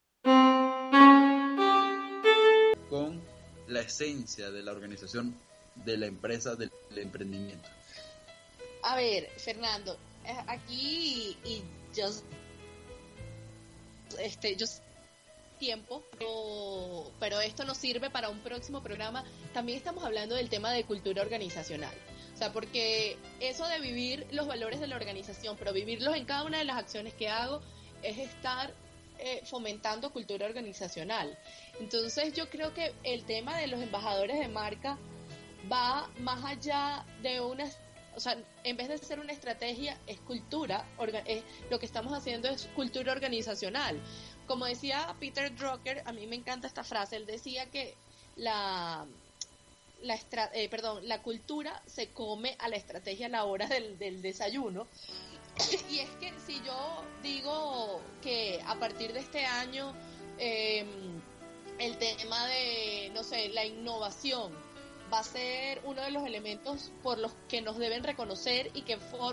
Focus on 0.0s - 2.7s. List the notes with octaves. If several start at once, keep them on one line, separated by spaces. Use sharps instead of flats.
C4
C#4
G4
A4